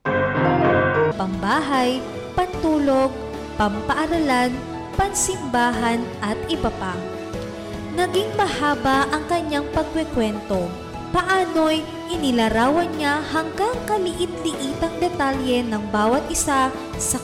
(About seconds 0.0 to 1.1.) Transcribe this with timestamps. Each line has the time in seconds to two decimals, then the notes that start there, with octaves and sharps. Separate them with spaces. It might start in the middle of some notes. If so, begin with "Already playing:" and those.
0.05 G1 C5
0.25 C5
0.35 F2 C3 D#3
0.45 F5
0.61 D#5
0.65 G1 C5
0.94 D#3 A#4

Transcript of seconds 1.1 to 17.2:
pambahay, pantulog, pampaaralan, pansimbahan at iba pa. Naging mahaba ang kanyang pagkwekwento. Paano'y inilarawan niya hanggang kaliit-liitang detalye ng bawat isa sa